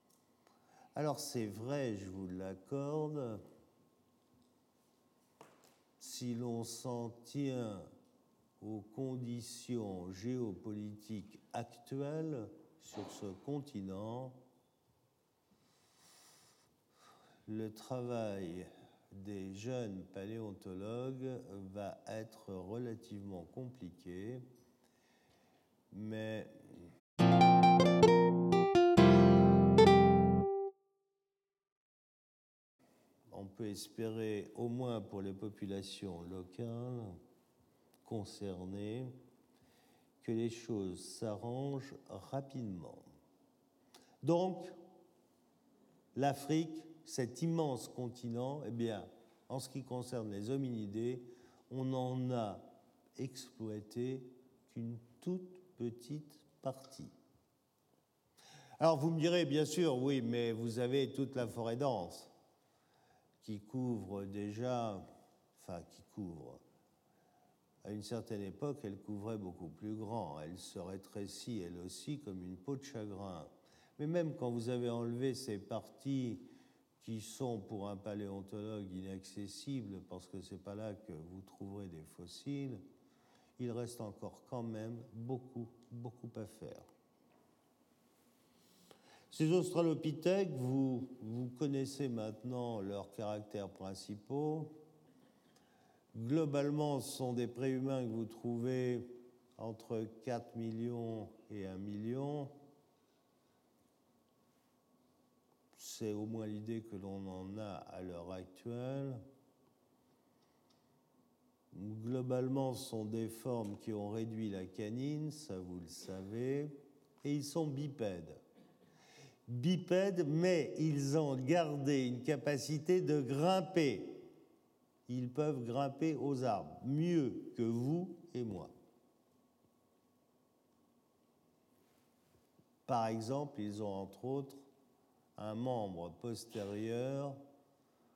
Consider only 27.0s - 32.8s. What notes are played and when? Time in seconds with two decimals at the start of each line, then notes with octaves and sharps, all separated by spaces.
27.19 A#2 F3 C4 E4
27.32 F5
27.41 G5
27.63 G5
27.80 C5
27.85 D5
28.03 A4
28.08 A#4
28.52 G4
28.75 F4
28.97 F2 C3 G3 A#3 E4 F4
29.78 A4
29.87 G4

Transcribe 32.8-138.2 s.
on peut espérer, au moins pour les populations locales concernées, que les choses s'arrangent rapidement. Donc, l'Afrique, cet immense continent, eh bien, en ce qui concerne les hominidés, on n'en a exploité qu'une toute petite partie. Alors vous me direz, bien sûr, oui, mais vous avez toute la forêt dense qui couvre déjà, enfin qui couvre, à une certaine époque, elle couvrait beaucoup plus grand. Elle se rétrécit, elle aussi, comme une peau de chagrin. Mais même quand vous avez enlevé ces parties qui sont pour un paléontologue inaccessibles, parce que ce n'est pas là que vous trouverez des fossiles, il reste encore quand même beaucoup, beaucoup à faire. Ces australopithèques, vous, connaissez maintenant leurs caractères principaux. Globalement, ce sont des préhumains que vous trouvez entre 4 millions et 1 million. C'est au moins l'idée que l'on en a à l'heure actuelle. Globalement, ce sont des formes qui ont réduit la canine, ça vous le savez, et ils sont bipèdes. Bipèdes, mais ils ont gardé une capacité de grimper. Ils peuvent grimper aux arbres, mieux que vous et moi. Par exemple, ils ont entre autres un membre postérieur